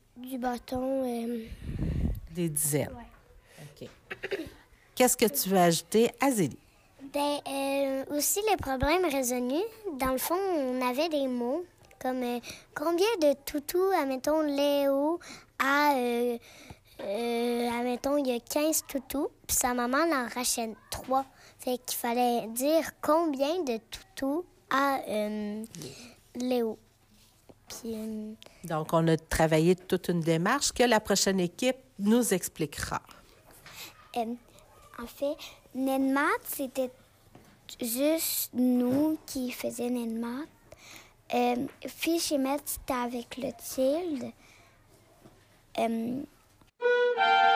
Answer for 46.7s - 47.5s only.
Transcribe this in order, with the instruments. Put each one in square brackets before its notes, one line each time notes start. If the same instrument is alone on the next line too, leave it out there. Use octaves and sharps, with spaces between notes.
[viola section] B4
A#4 F5 G5 A5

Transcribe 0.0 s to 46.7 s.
du bâton. Euh, Des dizaines. OK. Qu'est-ce que tu veux ajouter, Azélie? Ben, euh, aussi les problèmes résolus. Dans le fond, on avait des mots comme euh, combien de toutous, admettons, Léo a, euh, admettons, il y a 15 toutous, puis sa maman en rachète 3. Fait qu'il fallait dire combien de toutous a Léo. Euh, Donc, on a travaillé toute une démarche que la prochaine équipe nous expliquera. Euh, en fait, NetMath, c'était juste nous qui faisions NetMath. Euh, fiche et maths, c'était avec le tilde. Euh,